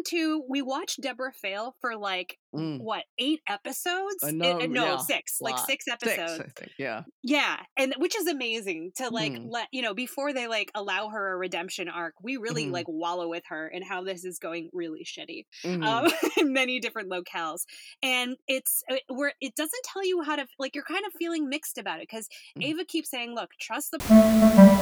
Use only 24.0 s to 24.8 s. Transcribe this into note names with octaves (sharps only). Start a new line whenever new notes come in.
A3
A3
G3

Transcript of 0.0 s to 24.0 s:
2 we watched Deborah fail for like Mm. what, 8 episodes? I It- know, uh, no, yeah, 6. Like lot. 6 Six, episodes. I think. Yeah. Yeah, and which is amazing to like Mhm. let you know before they like allow her a redemption arc. We really Mhm. like wallow with her and how this is going really shitty Mhm. um, in many different locales, and it's uh, where it doesn't tell you how to like. You're kind of feeling mixed about it because Mhm. Ava keeps saying, "Look, trust the